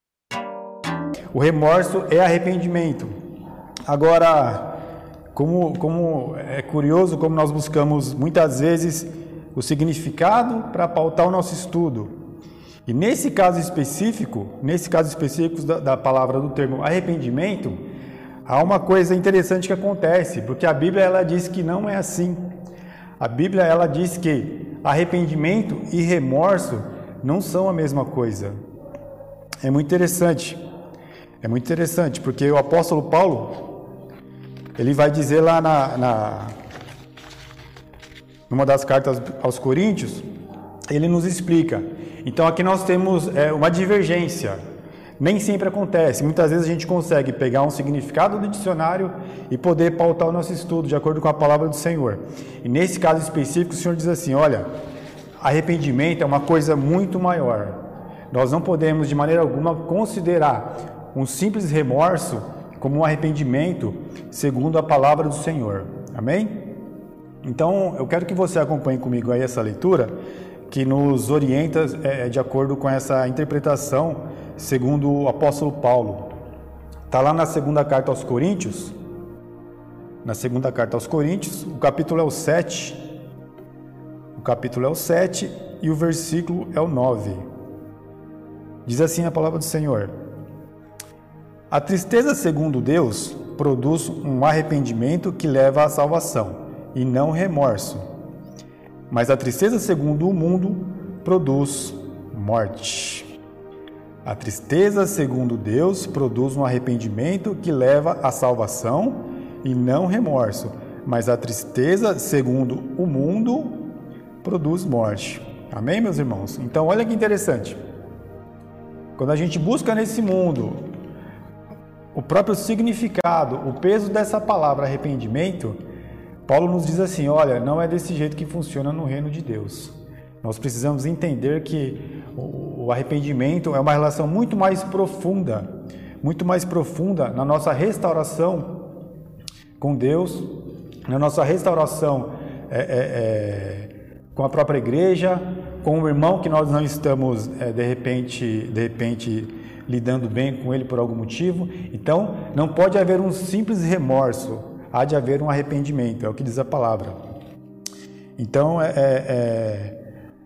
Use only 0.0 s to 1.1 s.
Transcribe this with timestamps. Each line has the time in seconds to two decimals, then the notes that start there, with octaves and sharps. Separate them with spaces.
0.31 G3 A#3 B4 C#5
0.84 E2 C#4 D4 G4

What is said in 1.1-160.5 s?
O remorso é arrependimento. Agora, como, como é curioso como nós buscamos muitas vezes o significado para pautar o nosso estudo. E nesse caso específico, nesse caso específico da, da palavra do termo arrependimento, há uma coisa interessante que acontece, porque a Bíblia ela diz que não é assim. A Bíblia ela diz que arrependimento e remorso não são a mesma coisa. É muito interessante. É muito interessante, porque o apóstolo Paulo ele vai dizer lá na, na numa das cartas aos Coríntios, ele nos explica. Então aqui nós temos é, uma divergência nem sempre acontece. Muitas vezes a gente consegue pegar um significado do dicionário e poder pautar o nosso estudo de acordo com a palavra do Senhor. E nesse caso específico, o Senhor diz assim: olha, arrependimento é uma coisa muito maior. Nós não podemos de maneira alguma considerar um simples remorso como um arrependimento segundo a palavra do Senhor. Amém? Então, eu quero que você acompanhe comigo aí essa leitura que nos orienta é, de acordo com essa interpretação segundo o apóstolo Paulo. Está lá na segunda carta aos Coríntios. Na segunda carta aos Coríntios, o capítulo é o 7. O capítulo é o 7 e o versículo é o 9. Diz assim a palavra do Senhor: A tristeza, segundo Deus, produz um arrependimento que leva à salvação, e não remorso. Mas a tristeza, segundo o mundo, produz morte. A tristeza, segundo Deus, produz um arrependimento que leva à salvação e não remorso, mas a tristeza, segundo o mundo, produz morte. Amém, meus irmãos? Então, olha que interessante. Quando a gente busca nesse mundo o próprio significado, o peso dessa palavra arrependimento, Paulo nos diz assim: olha, não é desse jeito que funciona no reino de Deus. Nós precisamos entender que o arrependimento é uma relação muito mais profunda, muito mais profunda na nossa restauração com Deus, na nossa restauração é, é, é, com a própria igreja, com o irmão que nós não estamos é, de repente, de repente lidando bem com ele por algum motivo. Então, não pode haver um simples remorso, há de haver um arrependimento, é o que diz a palavra. Então, é, é, é